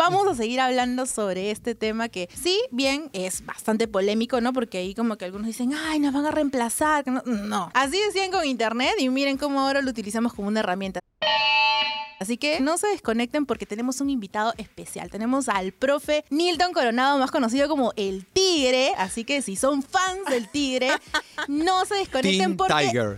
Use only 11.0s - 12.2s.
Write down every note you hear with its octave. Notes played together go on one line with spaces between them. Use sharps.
D#5 A5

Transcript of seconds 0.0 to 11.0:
Vamos a seguir hablando sobre este tema que sí, bien, es bastante polémico, ¿no? Porque ahí como que algunos dicen, ay, nos van a reemplazar. No, no. Así decían con Internet y miren cómo ahora lo utilizamos como una herramienta.